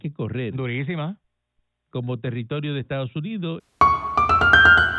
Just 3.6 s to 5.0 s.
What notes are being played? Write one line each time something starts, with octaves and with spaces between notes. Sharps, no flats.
C#6
D6
E6
F6
G6
F6
F#6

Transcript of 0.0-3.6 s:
que correr. Durísima. como territorio de Estados Unidos